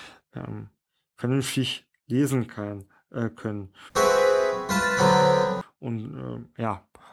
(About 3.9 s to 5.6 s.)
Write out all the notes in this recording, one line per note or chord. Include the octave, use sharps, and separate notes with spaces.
C4 F#4 G#4 B4 E5
F4 B4 A5
D3 F#3 B3 C4 B5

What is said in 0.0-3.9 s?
ähm, vernünftig lesen kann, äh, können.